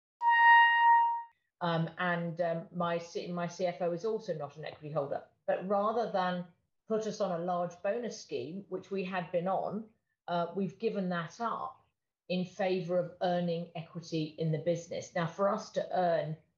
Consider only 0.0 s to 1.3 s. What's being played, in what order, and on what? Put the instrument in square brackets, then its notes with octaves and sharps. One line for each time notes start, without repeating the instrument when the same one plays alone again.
[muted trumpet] A#5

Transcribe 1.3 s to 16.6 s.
Um, and um, my, my CFO is also not an equity holder. But rather than put us on a large bonus scheme, which we had been on, uh, we've given that up in favor of earning equity in the business. Now, for us to earn,